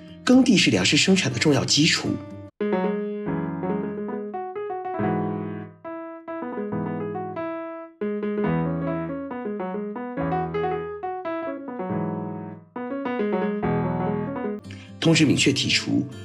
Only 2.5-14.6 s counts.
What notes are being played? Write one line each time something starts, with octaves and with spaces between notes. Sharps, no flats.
G#3
F#3
G#3
F#2 E3
F#3
G#3
G#3
G#3
B3
G#3
F#4
G#4
F#4
F#4
E4
G#2 E3 F#4
E4
E4
B3
B3
G#3
G#2 E3 B3
B3
G#4
F#4
E4
G#3
G#3
G#3
E2 E3 B3
C#4
C#4
E4
C#4
B3
G#3
F#3
G#3
B3
E2 E3 C#4
F#4
G#4
F#4
G#4
F#4
E4
E4
C#4
C#4
B3
F#3
G#2 E3
B3
C#4
B3
G#3
F#3
G#3
E2 B2 G#3
F#3
F#3
G#3
C#4
B3
G#3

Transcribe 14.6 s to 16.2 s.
通知明确提出